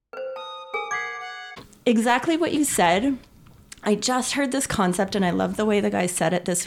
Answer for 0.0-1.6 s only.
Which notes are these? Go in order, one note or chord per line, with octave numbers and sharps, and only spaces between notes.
B4 C5
A5 D#6
G#4 A#4 G#5 D#6
F#5 D6 G#6 B6 C7
F#5